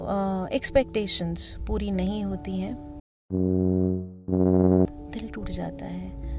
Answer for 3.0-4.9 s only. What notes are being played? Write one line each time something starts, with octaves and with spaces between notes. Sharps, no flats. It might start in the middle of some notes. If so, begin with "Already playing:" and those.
F#2
F#2